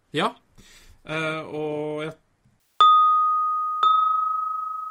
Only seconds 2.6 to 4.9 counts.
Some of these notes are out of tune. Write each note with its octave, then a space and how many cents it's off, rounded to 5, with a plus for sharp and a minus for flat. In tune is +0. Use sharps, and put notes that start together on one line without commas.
D#6 +0
D#6 +35